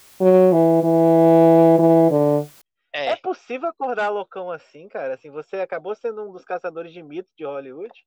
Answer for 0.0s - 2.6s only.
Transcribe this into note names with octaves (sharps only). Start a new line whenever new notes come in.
F#3
E3
E3
E3
D3